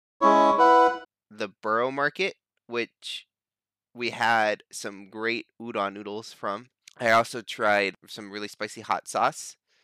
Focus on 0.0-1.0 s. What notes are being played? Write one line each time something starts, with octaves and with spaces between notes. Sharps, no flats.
G#3 C#4 E4 C#5
E4 B4 F#5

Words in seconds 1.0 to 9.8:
the Borough Market, which we had some great udon noodles from. I also tried some really spicy hot sauce